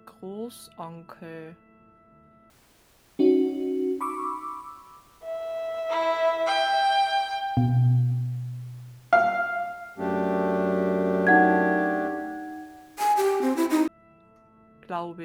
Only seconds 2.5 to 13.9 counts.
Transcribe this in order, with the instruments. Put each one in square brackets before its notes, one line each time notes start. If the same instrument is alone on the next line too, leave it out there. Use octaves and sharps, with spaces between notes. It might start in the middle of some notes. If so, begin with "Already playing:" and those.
[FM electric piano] C#4 D#4 F#4
B5 C#6 D6 E6
[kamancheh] E5
[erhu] E4
G5
[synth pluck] B2
[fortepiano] F5
[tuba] F#2 [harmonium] A3 D4 G4
[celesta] D#4 F#5 G#6
[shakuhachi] G#5
G4
C4
E4
D#4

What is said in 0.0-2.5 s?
Großonkel.